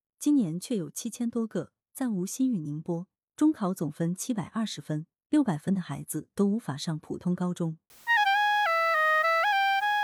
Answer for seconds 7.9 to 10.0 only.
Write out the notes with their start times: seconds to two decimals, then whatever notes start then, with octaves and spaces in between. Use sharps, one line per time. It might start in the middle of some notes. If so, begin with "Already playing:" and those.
8.08 A#5
8.17 G#5
8.26 G5
8.35 G#5
8.66 E5
8.95 D#5
9.24 E5
9.44 G#5
9.53 G5
9.82 G#5